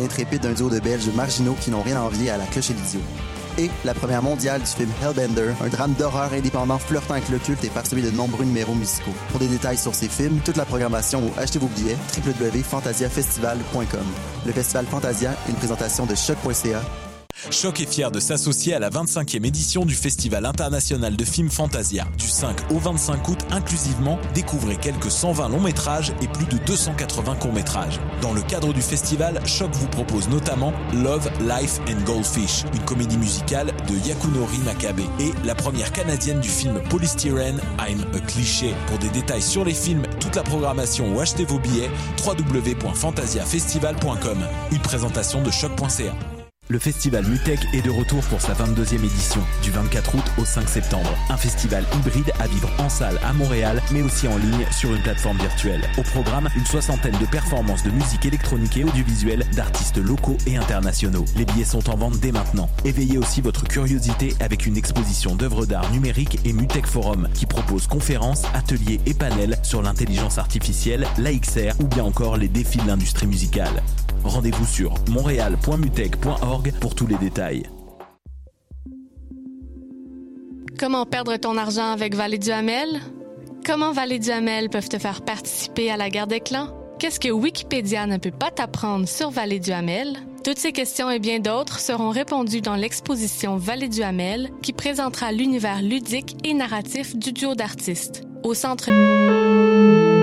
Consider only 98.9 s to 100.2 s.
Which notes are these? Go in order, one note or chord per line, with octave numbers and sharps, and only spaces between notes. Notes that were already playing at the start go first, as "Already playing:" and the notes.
Already playing: G#3 C#5
A4
E3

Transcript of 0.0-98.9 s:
et intrépide d'un duo de Belges marginaux qui n'ont rien à envier à la cloche et l'idiot et la première mondiale du film Hellbender, un drame d'horreur indépendant flirtant avec le culte et parsemé de nombreux numéros musicaux. Pour des détails sur ces films, toute la programmation ou achetez vos billets, www.fantasiafestival.com. Le festival Fantasia, une présentation de choc.ca Choc est fier de s'associer à la 25e édition du Festival international de films Fantasia. Du 5 au 25 août inclusivement, découvrez quelques 120 longs métrages et plus de 280 courts métrages. Dans le cadre du festival, Choc vous propose notamment Love, Life and Goldfish, une comédie musicale de Yakunori Makabe et la première canadienne du film Polystyrene, I'm a Cliché. Pour des détails sur les films, toute la programmation ou achetez vos billets, www.fantasiafestival.com. Une présentation de choc.ca. Le festival Mutech est de retour pour sa 22e édition, du 24 août au 5 septembre. Un festival hybride à vivre en salle à Montréal, mais aussi en ligne sur une plateforme virtuelle. Au programme, une soixantaine de performances de musique électronique et audiovisuelle d'artistes locaux et internationaux. Les billets sont en vente dès maintenant. Éveillez aussi votre curiosité avec une exposition d'œuvres d'art numérique et Mutech Forum, qui propose conférences, ateliers et panels sur l'intelligence artificielle, la XR ou bien encore les défis de l'industrie musicale. Rendez-vous sur montréal.mutech.org pour tous les détails. Comment perdre ton argent avec Vallée du Hamel? Comment Vallée du Hamel peuvent te faire participer à la guerre des clans? Qu'est-ce que Wikipédia ne peut pas t'apprendre sur Vallée du Hamel? Toutes ces questions et bien d'autres seront répondues dans l'exposition Vallée du Hamel qui présentera l'univers ludique et narratif du duo d'artistes. Au centre